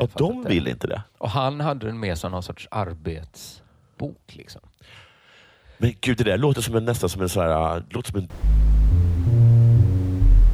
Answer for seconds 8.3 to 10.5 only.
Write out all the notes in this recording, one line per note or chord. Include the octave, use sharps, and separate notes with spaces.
G#1
F2
A#2
F#2
E1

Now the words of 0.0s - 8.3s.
Och de ville inte det. Och han hade den med som någon sorts arbetsbok. Liksom. Men gud, det där låter som en, nästan som en, så här, låter som en